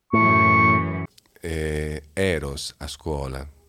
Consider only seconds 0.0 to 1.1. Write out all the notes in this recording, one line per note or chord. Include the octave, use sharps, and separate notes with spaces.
F#2 A2 E3 C#6